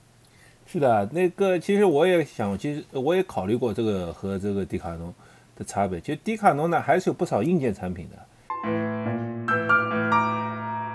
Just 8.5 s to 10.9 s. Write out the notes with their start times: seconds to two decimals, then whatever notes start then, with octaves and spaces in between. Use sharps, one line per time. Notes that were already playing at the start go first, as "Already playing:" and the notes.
Already playing: A5 C6
8.63 A2 E3
9.05 A#2
9.48 A2 E6 G6
9.51 E3
9.69 D6 F6
9.91 A2 E3
10.12 A#5 D6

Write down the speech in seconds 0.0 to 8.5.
是的，那个其实我也想，其实我也考虑过这个和这个迪卡侬的差别。其实迪卡侬呢还是有不少硬件产品的，